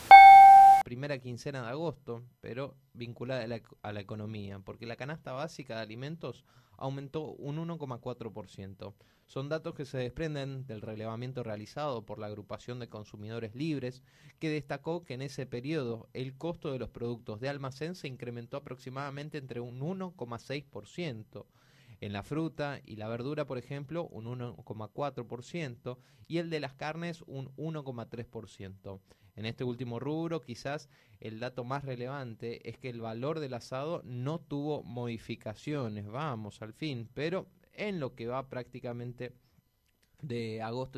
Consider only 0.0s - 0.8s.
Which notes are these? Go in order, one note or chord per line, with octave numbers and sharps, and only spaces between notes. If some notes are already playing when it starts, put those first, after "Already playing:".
G5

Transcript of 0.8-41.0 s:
primera quincena de agosto, pero vinculada a la, economía, porque la canasta básica de alimentos aumentó un 1,4%. Son datos que se desprenden del relevamiento realizado por la agrupación de consumidores libres, que destacó que en ese periodo el costo de los productos de almacén se incrementó aproximadamente entre un 1,6%. En la fruta y la verdura, por ejemplo, un 1,4% y el de las carnes un 1,3%. En este último rubro, quizás el dato más relevante es que el valor del asado no tuvo modificaciones, vamos, al fin, pero en lo que va prácticamente de agosto